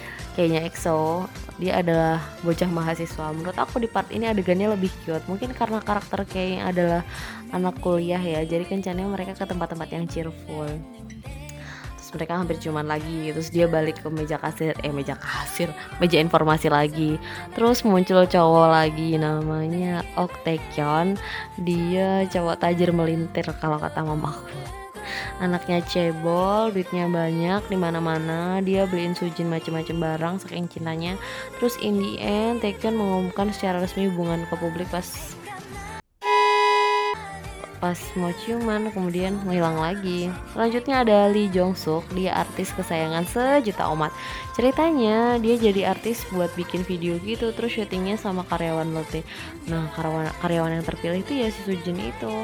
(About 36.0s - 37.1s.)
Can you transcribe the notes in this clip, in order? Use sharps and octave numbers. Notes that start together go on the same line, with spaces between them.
G#4 B5